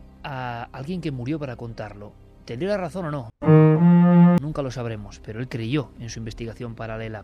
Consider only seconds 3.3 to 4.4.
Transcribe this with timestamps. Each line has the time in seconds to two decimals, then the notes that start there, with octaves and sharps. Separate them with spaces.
3.44 D#3
3.80 F3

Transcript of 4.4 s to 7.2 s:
Nunca lo sabremos, pero él creyó en su investigación paralela.